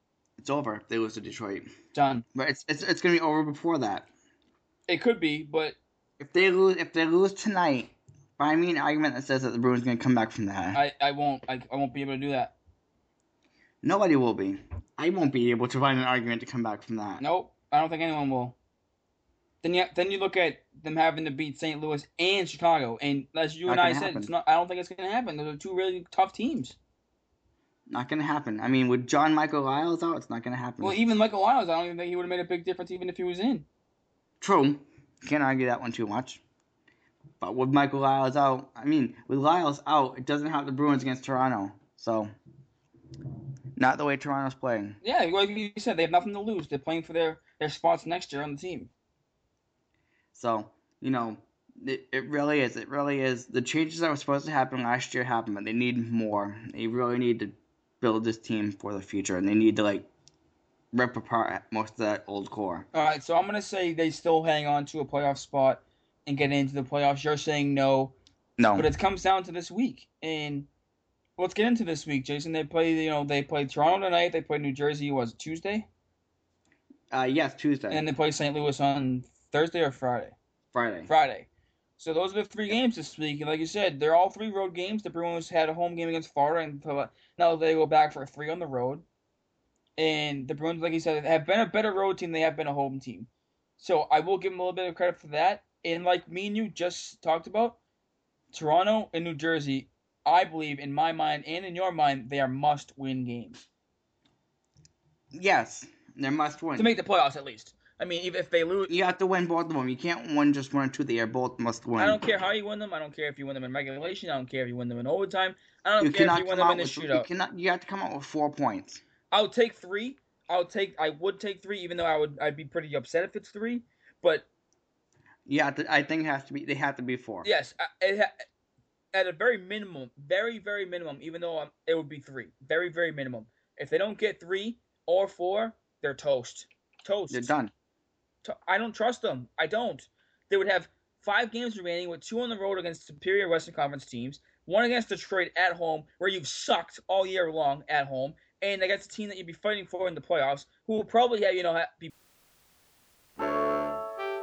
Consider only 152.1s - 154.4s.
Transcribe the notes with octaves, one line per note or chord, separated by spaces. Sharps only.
D2 A4 C#5 E5
G4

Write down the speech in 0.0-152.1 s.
It's over. if They lose to Detroit, Done. but it's it's, it's gonna be over before that. It could be, but If they lose, if they lose tonight, by me an argument that says that the Bruins gonna come back from that. I, I won't. I, I won't be able to do that. Nobody will be. I won't be able to find an argument to come back from that. Nope. I don't think anyone will. Then you then you look at them having to beat St. Louis and Chicago, and as you Not and I said, happen. it's not. I don't think it's going to happen. Those are two really tough teams. Not gonna happen. I mean, with John Michael Liles out, it's not gonna happen. Well, even Michael Liles, I don't even think he would have made a big difference even if he was in. True. Can't argue that one too much. But with Michael Liles out, I mean, with Liles out, it doesn't have the Bruins against Toronto. So, not the way Toronto's playing. Yeah, like you said, they have nothing to lose. They're playing for their, their spots next year on the team. So, you know, it, it really is. It really is. The changes that were supposed to happen last year happened, but they need more. They really need to build this team for the future, and they need to, like, rip apart most of that old core. All right, so I'm gonna say they still hang on to a playoff spot and get into the playoffs. You're saying no, No. but it comes down to this week. And let's get into this week, Jason. They play, you know, they played Toronto tonight. They played New Jersey. Was it Tuesday? Uh, yes, Tuesday. And they play St. Louis on Thursday or Friday. Friday. Friday. So those are the three games this week. And like you said, they're all three road games. The Bruins had a home game against Florida, and now they go back for three on the road. And the Bruins, like you said, have been a better road team. Than they have been a home team. So I will give them a little bit of credit for that. And like me and you just talked about, Toronto and New Jersey, I believe in my mind and in your mind, they are must-win games Yes, they're must win. to make the playoffs at least. I mean, even if they lose, You have to win both of them. You can't win just one or two. They are both must win. I don't care how you win them. I don't care if you win them in regulation. I don't care if you win them in overtime. I don't You care if you win them in with. shootout. You cannot. You have to come out with four points. I'll take three. I'll take. I would take three, even though I would. I'd be pretty upset if it's three. But to. I think it has to be. They have to be four. yes, it ha- at a very minimum, very very minimum, even though um, it would be three, very very minimum. If they don't get three or four, they're toast. Toast. They're done. I don't trust them. I don't. They would have five games remaining with two on the road against superior Western Conference teams, one against Detroit at home, where you've sucked all year long at home, and against a team that you'd be fighting for in the playoffs, who will probably have you know be